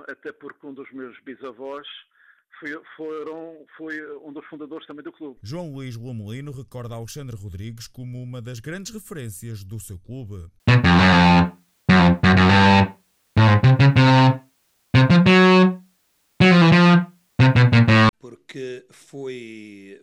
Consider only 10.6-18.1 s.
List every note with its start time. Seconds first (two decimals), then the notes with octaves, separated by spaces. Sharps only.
10.68 B2
10.84 F2
10.99 F#2
11.12 F2
11.89 F#2
11.99 F2
12.24 F#2
12.37 F#2
12.49 G2
13.37 A2
13.47 G#2
13.64 C3
13.80 C#3
13.96 C3
14.95 C3
15.10 F3
15.26 F#3
16.41 F#3
16.51 F3
16.62 E3
16.72 F3
17.40 C3
17.56 B2
17.73 A#2
17.88 A2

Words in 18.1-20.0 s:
Porque foi,